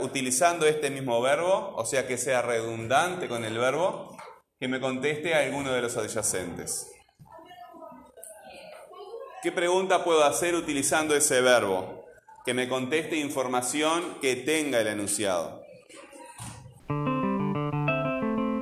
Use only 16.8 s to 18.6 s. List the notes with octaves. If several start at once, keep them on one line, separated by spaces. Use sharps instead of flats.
D3
C4
G3
D3
D3
D3
C4 E5
C4
A3
C4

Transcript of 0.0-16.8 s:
utilizando este mismo verbo? O sea, que sea redundante con el verbo, que me conteste alguno de los adyacentes. ¿Qué pregunta puedo hacer utilizando ese verbo? Que me conteste información que tenga el enunciado.